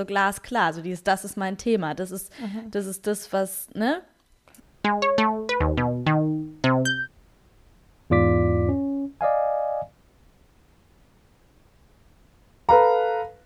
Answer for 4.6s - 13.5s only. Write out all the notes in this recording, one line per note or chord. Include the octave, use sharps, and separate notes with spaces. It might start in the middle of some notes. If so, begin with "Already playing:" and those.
G#3
C#5
A3
B4
D#2
B2
D#3
C3
G6
E2 G#2 F4 D5 D6 B6
C#4
D5 D#5 F5 G#5
A4 B4 F5 A#5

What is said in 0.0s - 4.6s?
glasklar, so dieses, das ist mein Thema, das ist, das ist das, was, ne?